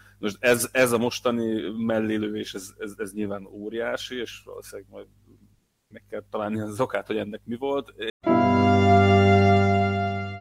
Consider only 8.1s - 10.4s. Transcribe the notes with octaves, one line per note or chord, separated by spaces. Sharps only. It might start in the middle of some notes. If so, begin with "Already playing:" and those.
G2 B2 G3 E4 F5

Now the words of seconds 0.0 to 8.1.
Most ez, ez a mostani mellélővés, ez, ez, ez nyilván óriási, és valószínűleg majd meg kell találni az okát, hogy ennek mi volt.